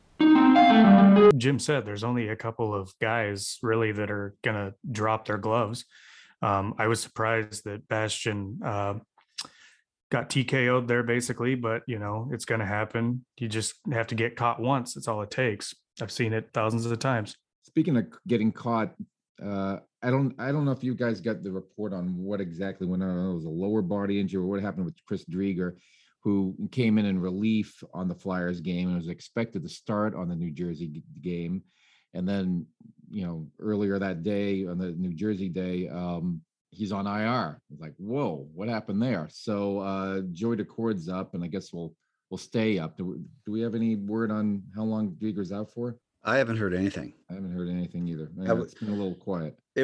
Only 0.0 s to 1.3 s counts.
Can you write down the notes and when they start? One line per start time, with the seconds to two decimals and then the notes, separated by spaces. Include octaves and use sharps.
0.21 D#4
0.35 C4
0.56 F5
0.70 A3
0.84 G3
0.98 G3
1.16 G#4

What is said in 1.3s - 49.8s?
Jim said, there's only a couple of guys really that are gonna drop their gloves. Um, I was surprised that Bastian uh, got TKO'd there basically, but you know it's gonna happen. You just have to get caught once. That's all it takes. I've seen it thousands of times. Speaking of getting caught, uh, I don't I don't know if you guys got the report on what exactly went on. It was a lower body injury or what happened with Chris Driedger who came in in relief on the Flyers game and was expected to start on the New Jersey game. And then, you know, earlier that day on the New Jersey day, um, he's on IR. It's like, whoa, what happened there? So uh, Joey Daccord's up, and I guess we'll we'll stay up. Do we, do we have any word on how long Driedger's out for? I haven't heard anything. I haven't heard anything either. Yeah, it's been a little quiet. It